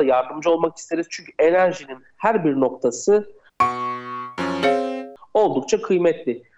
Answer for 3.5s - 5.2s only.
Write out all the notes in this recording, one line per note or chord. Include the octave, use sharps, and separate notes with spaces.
B2 F#5 C#6
F#2 F3 C#4
C4 G#4 C#5 F5